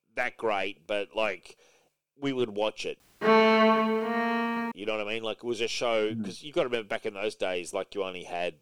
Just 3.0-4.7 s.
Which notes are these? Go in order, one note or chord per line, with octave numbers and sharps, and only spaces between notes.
A3
A#3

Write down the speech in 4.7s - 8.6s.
You know what I mean? Like it was a show Mm. because you got to remember back in those days, like you only had